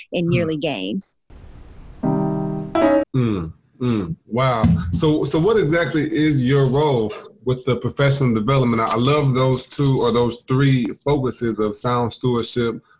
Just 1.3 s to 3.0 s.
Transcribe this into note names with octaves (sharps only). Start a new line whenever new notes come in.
C3 D#3 G3
E4
C#4 D#4